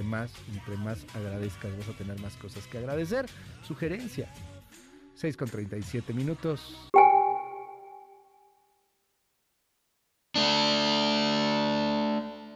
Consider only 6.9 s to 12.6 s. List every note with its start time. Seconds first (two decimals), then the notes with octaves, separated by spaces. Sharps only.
6.94 G4 G5 G#5
10.36 A3 D4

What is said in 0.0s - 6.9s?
más, entre más agradezcas, vas a tener más cosas que agradecer. Sugerencia. 6 con 37 minutos.